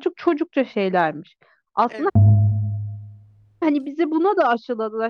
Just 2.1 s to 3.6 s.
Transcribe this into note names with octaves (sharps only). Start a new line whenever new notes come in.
G#2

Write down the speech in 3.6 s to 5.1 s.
Evet. hani bizi buna da aşıladılar.